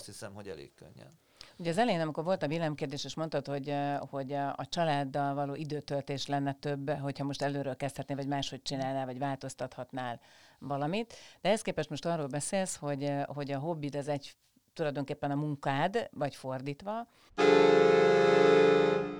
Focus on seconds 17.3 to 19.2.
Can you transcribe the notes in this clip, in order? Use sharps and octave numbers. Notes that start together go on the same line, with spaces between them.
G2 D3 F3 F4 G#4 A4